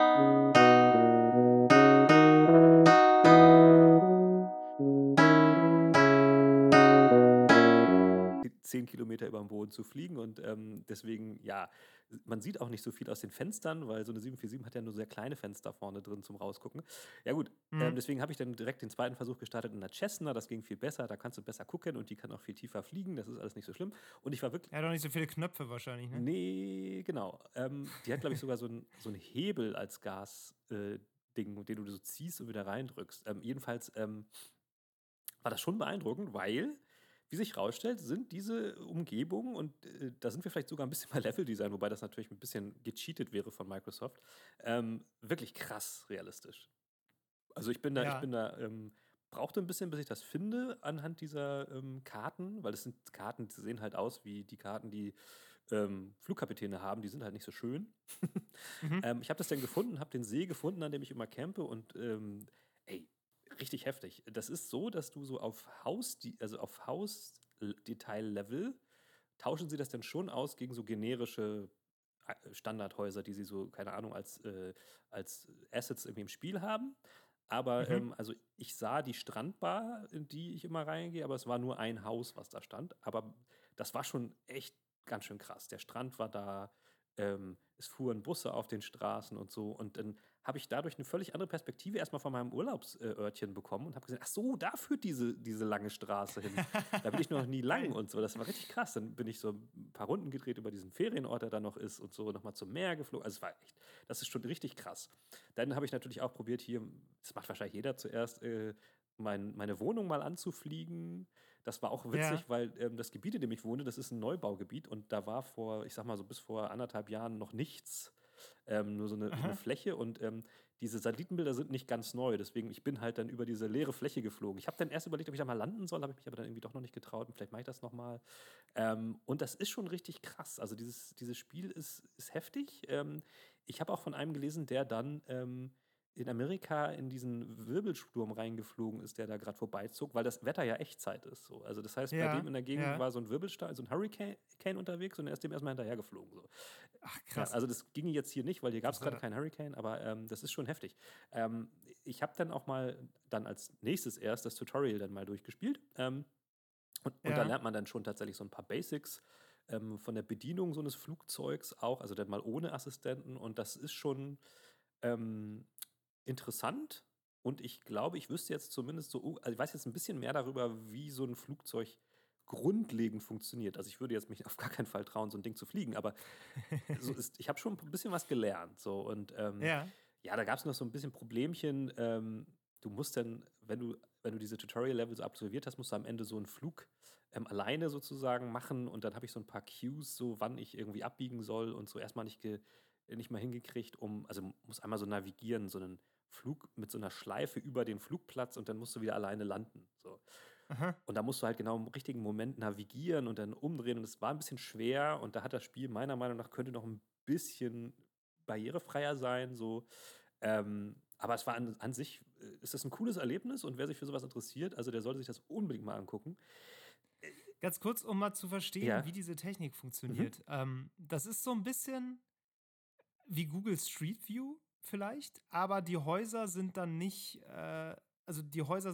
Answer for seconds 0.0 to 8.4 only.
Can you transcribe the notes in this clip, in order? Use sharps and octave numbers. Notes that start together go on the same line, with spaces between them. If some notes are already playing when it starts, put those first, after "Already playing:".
Already playing: B3 D#4
C#3
B2 D#4 F#4
A#2
B2
C#3 D#4 F#4
D#3 D#4 F#4
E3
D#4 F#4
E3 B3 D#4
F#3
C#3
D#3 C#4 E4
E3
C#3 C#4 E4
D#4 F#4
B2
A#2 C#4 E4
F#2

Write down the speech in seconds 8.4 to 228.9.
10 Kilometer über dem Boden zu fliegen. Und ähm, deswegen, ja, man sieht auch nicht so viel aus den Fenstern, weil so eine 747 hat ja nur sehr kleine Fenster vorne drin zum Rausgucken. Ja, gut, mhm. ähm, deswegen habe ich dann direkt den zweiten Versuch gestartet in der Cessna. Das ging viel besser. Da kannst du besser gucken und die kann auch viel tiefer fliegen. Das ist alles nicht so schlimm. Und ich war wirklich. Er hat auch nicht so viele Knöpfe wahrscheinlich, ne? Nee, genau. Ähm, die hat, glaube ich, sogar so einen so Hebel als Gas. Äh, Ding, den du so ziehst und wieder reindrückst. Ähm, jedenfalls ähm, war das schon beeindruckend, weil wie sich herausstellt, sind diese Umgebungen, und äh, da sind wir vielleicht sogar ein bisschen bei Leveldesign, wobei das natürlich ein bisschen gecheatet wäre von Microsoft, ähm, wirklich krass realistisch. Also ich bin da, ja. ich bin da ähm, brauchte ein bisschen, bis ich das finde, anhand dieser ähm, Karten, weil das sind Karten, die sehen halt aus wie die Karten, die ähm, Flugkapitäne haben. Die sind halt nicht so schön. mhm. ähm, ich habe das dann gefunden, habe den See gefunden, an dem ich immer campe und ähm, ey, richtig heftig. Das ist so, dass du so auf Haus, also auf Hausdetail-Level tauschen sie das dann schon aus gegen so generische äh, Standardhäuser, die sie so, keine Ahnung, als, äh, als Assets irgendwie im Spiel haben. Aber mhm. ähm, also ich sah die Strandbar, in die ich immer reingehe, aber es war nur ein Haus, was da stand. Aber das war schon echt ganz schön krass. Der Strand war da, ähm, es fuhren Busse auf den Straßen und so. Und dann habe ich dadurch eine völlig andere Perspektive erstmal von meinem Urlaubsörtchen bekommen und habe gesehen, ach so, da führt diese, diese lange Straße hin. da bin ich noch nie lang und so. Das war richtig krass. Dann bin ich so ein paar Runden gedreht über diesen Ferienort, der da noch ist und so nochmal zum Meer geflogen. Also es war echt, das ist schon richtig krass. Dann habe ich natürlich auch probiert, hier, das macht wahrscheinlich jeder zuerst, äh, mein, meine Wohnung mal anzufliegen. Das war auch witzig, ja. weil ähm, das Gebiet, in dem ich wohne, das ist ein Neubaugebiet und da war vor, ich sag mal so bis vor anderthalb Jahren noch nichts. Ähm, nur so eine, so eine, Fläche und ähm, diese Satellitenbilder sind nicht ganz neu, deswegen ich bin halt dann über diese leere Fläche geflogen. Ich habe dann erst überlegt, ob ich da mal landen soll, habe ich mich aber dann irgendwie doch noch nicht getraut und vielleicht mache ich das nochmal. Ähm, und das ist schon richtig krass. Also dieses, dieses Spiel ist, ist heftig. Ähm, ich habe auch von einem gelesen, der dann ähm, in Amerika in diesen Wirbelsturm reingeflogen ist, der da gerade vorbeizog, weil das Wetter ja Echtzeit ist. So. Also das heißt, ja, bei dem in der Gegend ja. war so ein Wirbelsturm, so ein Hurricane unterwegs und er ist dem erstmal hinterhergeflogen. So. Ach krass. Ja, also das ging jetzt hier nicht, weil hier gab es gerade keinen Hurricane, aber ähm, das ist schon heftig. Ähm, ich habe dann auch mal dann als nächstes erst das Tutorial dann mal durchgespielt. Ähm, und, und da lernt man dann schon tatsächlich so ein paar Basics ähm, von der Bedienung so eines Flugzeugs auch, also dann mal ohne Assistenten und das ist schon ähm, interessant und ich glaube, ich wüsste jetzt zumindest so, also ich weiß jetzt ein bisschen mehr darüber, wie so ein Flugzeug grundlegend funktioniert. Also ich würde jetzt mich auf gar keinen Fall trauen, so ein Ding zu fliegen, aber so ist, ich habe schon ein bisschen was gelernt. So und ähm, ja. ja, da gab es noch so ein bisschen Problemchen. Ähm, du musst dann, wenn du, wenn du diese Tutorial-Levels absolviert hast, musst du am Ende so einen Flug ähm, alleine sozusagen machen und dann habe ich so ein paar Cues, so wann ich irgendwie abbiegen soll und so erstmal nicht, nicht mal hingekriegt, um, also muss einmal so navigieren, so einen Flug mit so einer Schleife über den Flugplatz und dann musst du wieder alleine landen. So. Und da musst du halt genau im richtigen Moment navigieren und dann umdrehen. Und es war ein bisschen schwer und da hat das Spiel meiner Meinung nach könnte noch ein bisschen barrierefreier sein. So. Ähm, aber es war an, an sich, äh, ist das ein cooles Erlebnis und wer sich für sowas interessiert, also der sollte sich das unbedingt mal angucken. Ganz kurz, um mal zu verstehen, ja. wie diese Technik funktioniert. Mhm. Ähm, das ist so ein bisschen wie Google Street View vielleicht, aber die Häuser sind dann nicht, äh, also die Häuser